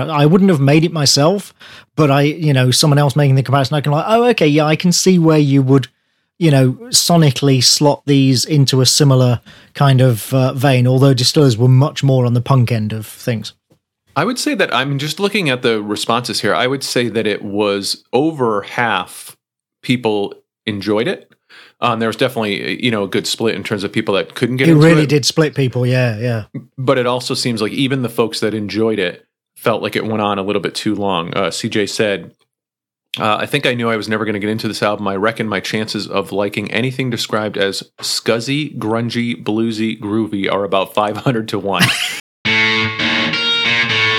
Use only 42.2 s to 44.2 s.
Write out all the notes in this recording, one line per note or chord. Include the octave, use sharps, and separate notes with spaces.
A2
D#2 A2
A#4
A#2
A2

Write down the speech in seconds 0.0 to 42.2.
I wouldn't have made it myself, but I, you know, someone else making the comparison, I can like, oh, okay, yeah, I can see where you would, you know, sonically slot these into a similar kind of uh, vein. Although Distillers were much more on the punk end of things. I would say that I'm just looking at the responses here. I would say that it was over half people enjoyed it. Um, there was definitely you know a good split in terms of people that couldn't get It really it. did split people. Yeah, yeah. but it also seems like even the folks that enjoyed it felt like it went on a little bit too long. Uh, CJ said, uh, I think I knew I was never going to get into this album. I reckon my chances of liking anything described as scuzzy, grungy, bluesy, groovy are about 500 to 1.